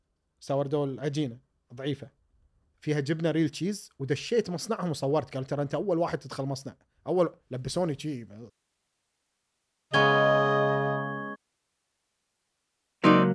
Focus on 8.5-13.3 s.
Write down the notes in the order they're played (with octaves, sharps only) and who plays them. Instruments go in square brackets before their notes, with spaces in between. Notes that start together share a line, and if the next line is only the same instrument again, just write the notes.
[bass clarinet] C#3 [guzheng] G#3 B3 C#4 [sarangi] D#5 [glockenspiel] C#6 G#6 G7
[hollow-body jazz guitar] C#2 F#3 A#3 [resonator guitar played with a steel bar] C4 D#4 D5